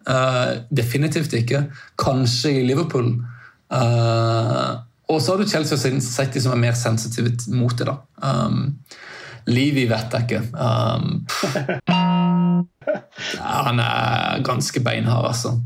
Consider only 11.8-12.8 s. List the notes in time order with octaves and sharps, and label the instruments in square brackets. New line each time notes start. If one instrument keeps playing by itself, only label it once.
[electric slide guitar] F3 E5 A#5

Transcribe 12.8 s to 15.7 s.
han er ganske beinhard, altså.